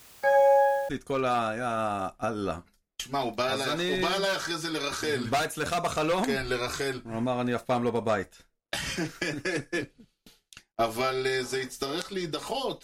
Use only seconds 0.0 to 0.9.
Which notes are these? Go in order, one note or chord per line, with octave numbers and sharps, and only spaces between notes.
C#5 G#5